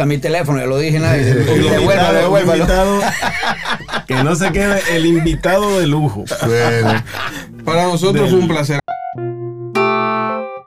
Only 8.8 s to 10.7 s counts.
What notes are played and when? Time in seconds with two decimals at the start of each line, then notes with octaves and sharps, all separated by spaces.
8.88 F5 F#5
9.15 B2 F4
9.75 A3 G4
10.29 C5